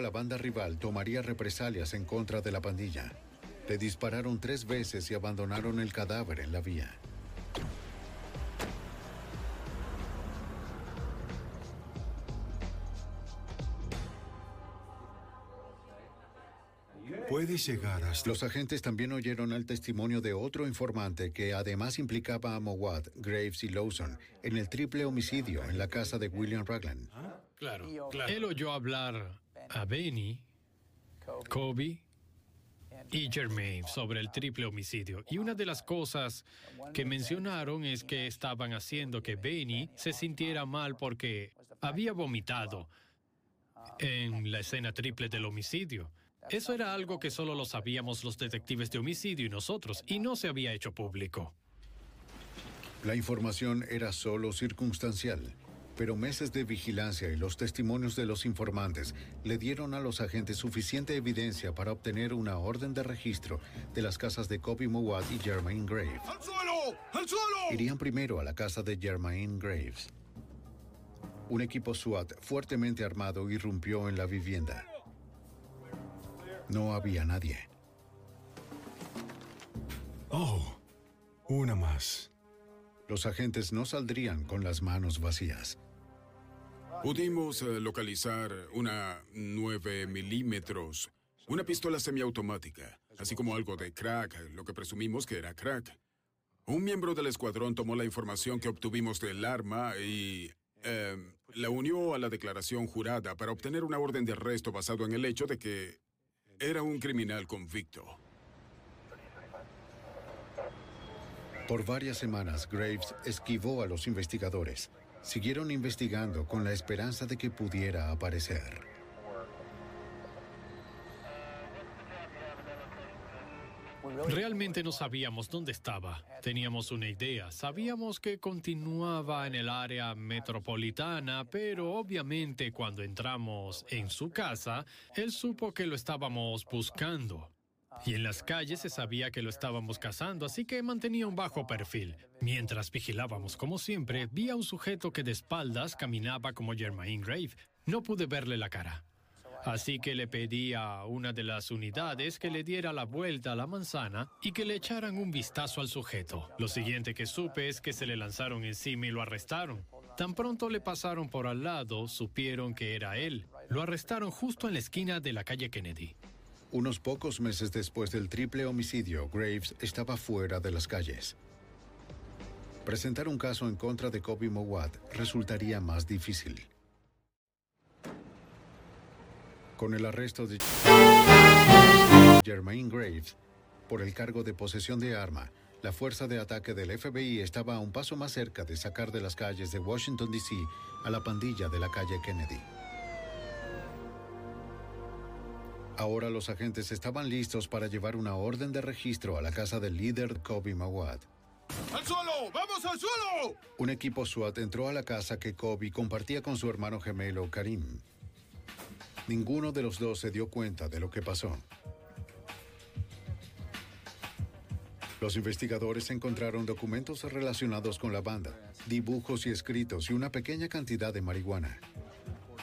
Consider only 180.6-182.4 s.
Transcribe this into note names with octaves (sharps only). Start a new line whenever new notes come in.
A#2 G3 A4
D#2 D#3 G3 G#4
C2 B2 F#3 A3 G4
G2 D3 G3 F4